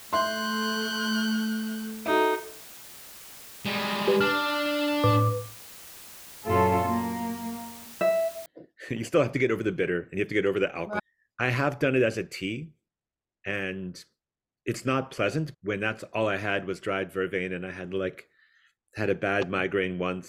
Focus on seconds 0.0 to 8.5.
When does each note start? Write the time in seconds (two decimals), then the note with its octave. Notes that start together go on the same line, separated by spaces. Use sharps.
0.13 A3 E5 C6 F#6 G6
2.06 D#4 F#4 A4 E5
3.66 G3 G#3
4.08 G4 B4
4.21 D4 D5 F6
5.04 A2 B4 D6
6.47 F#2 A#2 C#4 F4 A4
6.87 A#3
8.01 E5